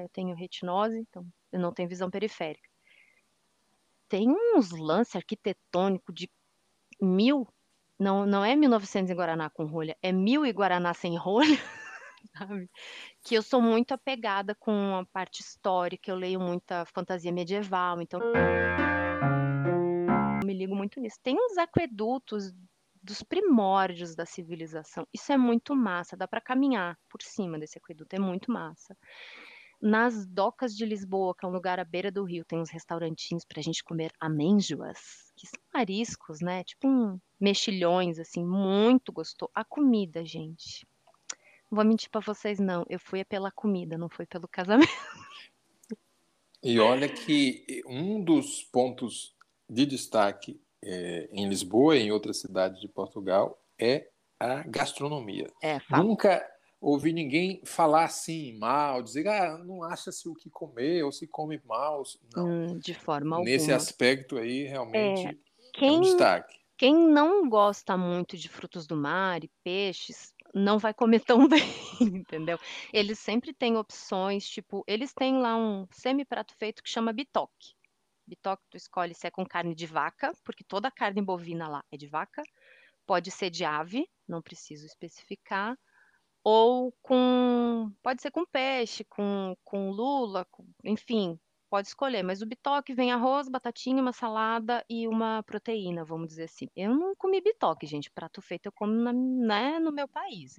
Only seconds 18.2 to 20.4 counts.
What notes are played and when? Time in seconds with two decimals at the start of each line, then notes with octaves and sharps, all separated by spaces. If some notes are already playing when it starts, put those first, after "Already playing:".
Already playing: A#3
18.34 F2
18.78 D4
19.21 C#3
19.65 F3
20.08 C#2